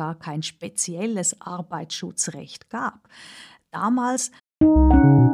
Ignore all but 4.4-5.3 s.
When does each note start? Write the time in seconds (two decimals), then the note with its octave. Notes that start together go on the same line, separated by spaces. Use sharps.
4.61 D#4
4.75 C2
4.91 C#4 F#5
5.03 C#3
5.19 B2